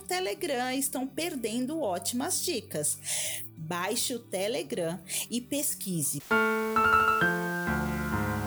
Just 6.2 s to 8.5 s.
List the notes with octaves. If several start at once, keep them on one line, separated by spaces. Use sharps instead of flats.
A3 F6
A3 E6
F6
E6
F6
E6
F3 G6
D2
G#2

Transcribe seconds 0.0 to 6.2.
Telegram, estão perdendo ótimas dicas. baixe o Telegram e pesquise